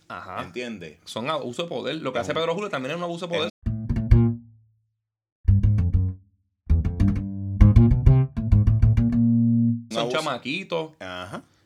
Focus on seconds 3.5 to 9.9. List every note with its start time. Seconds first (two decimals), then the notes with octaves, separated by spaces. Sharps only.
3.66 A2
3.89 A#2
3.96 A2
4.11 A#2
5.48 G2
5.63 G#2
5.78 F2
5.94 F#2
6.70 E2
6.85 F2
7.00 G2
7.08 F#2
7.16 G2
7.61 G#2
7.76 A#2
7.91 B2
8.06 C3
8.37 A2
8.52 G#2
8.67 A2
8.82 A2
8.97 A#2
9.12 A#2